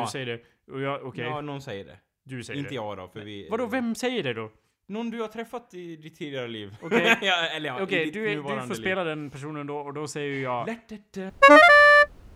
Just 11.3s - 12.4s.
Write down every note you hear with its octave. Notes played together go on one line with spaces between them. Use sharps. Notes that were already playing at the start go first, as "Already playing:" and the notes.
C#5
D4
D#5
F5
D5